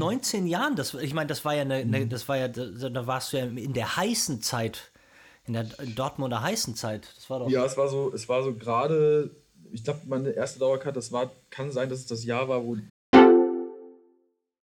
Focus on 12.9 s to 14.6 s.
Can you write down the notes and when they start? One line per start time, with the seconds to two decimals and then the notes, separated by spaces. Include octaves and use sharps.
13.13 C4 F4 G4 A4 F#5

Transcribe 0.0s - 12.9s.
19 Jahren, das, ich meine, das war ja eine, mhm. das war ja, da warst du ja in der heißen Zeit, in der Dortmunder heißen Zeit. Das war doch. Ja, es war so, es war so gerade ich glaube, meine erste Dauerkarte, das war, kann sein, dass es das Jahr war, wo